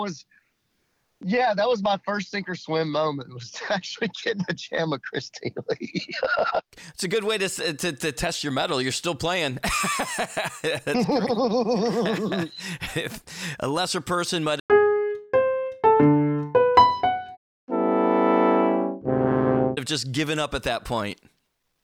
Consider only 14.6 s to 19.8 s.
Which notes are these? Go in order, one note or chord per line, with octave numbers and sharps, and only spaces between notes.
G#4
C5
A4
D3
B4
B5
F#5
G3 B3 C#4 E4 A4
D2 G#2 C3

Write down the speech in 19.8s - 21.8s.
have just given up at that point.